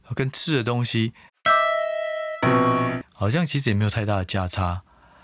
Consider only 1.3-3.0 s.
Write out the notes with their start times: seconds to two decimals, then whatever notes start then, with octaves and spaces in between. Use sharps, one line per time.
1.46 D#5 E5 D6 E6 G6
2.43 A#1 B2 C4 C#6